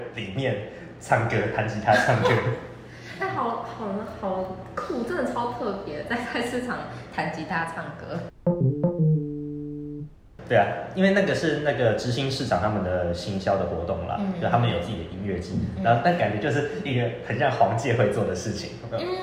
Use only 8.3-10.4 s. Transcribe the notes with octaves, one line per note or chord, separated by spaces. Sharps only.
F3
C3
D3
F3
D#3
D3